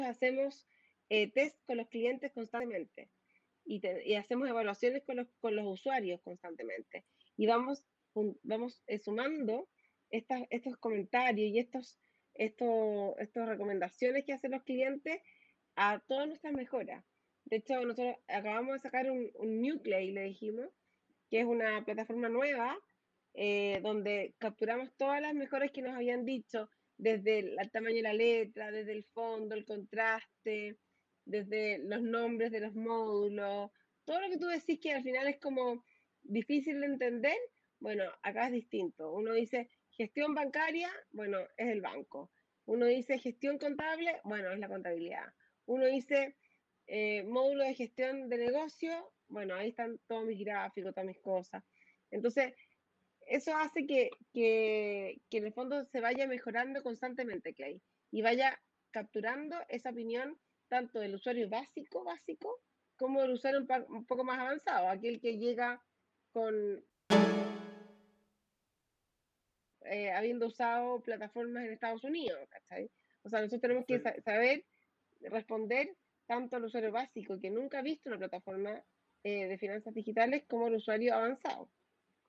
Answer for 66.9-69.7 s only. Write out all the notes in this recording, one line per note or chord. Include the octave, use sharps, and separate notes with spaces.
F#3 G#3 E4 G#4 A4 D5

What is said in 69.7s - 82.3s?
eh, habiendo usado plataformas en Estados Unidos, ¿cachai? O sea, nosotros tenemos que saber responder tanto al usuario básico que nunca ha visto una plataforma eh, de finanzas digitales como al usuario avanzado.